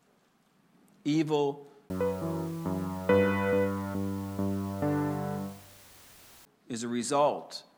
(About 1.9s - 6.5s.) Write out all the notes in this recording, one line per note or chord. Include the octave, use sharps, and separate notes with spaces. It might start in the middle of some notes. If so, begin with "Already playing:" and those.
Already playing: F#2
B4
E3
F#2
G2 B4
G2
G2
G2
D3 D4